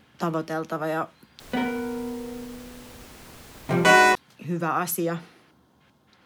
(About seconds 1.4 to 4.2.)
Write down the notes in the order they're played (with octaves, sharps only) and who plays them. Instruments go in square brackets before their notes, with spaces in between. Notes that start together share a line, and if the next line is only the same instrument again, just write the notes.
[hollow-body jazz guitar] B3 A#4
C3 F3 G3
[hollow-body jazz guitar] G#3 D4 D#4 [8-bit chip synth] F#4 B4